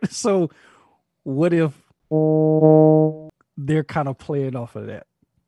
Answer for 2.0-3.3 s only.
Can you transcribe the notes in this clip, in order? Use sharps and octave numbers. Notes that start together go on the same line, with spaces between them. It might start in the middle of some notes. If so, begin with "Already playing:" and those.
D#3
D#3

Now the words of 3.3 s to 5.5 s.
they're kind of playing off of that?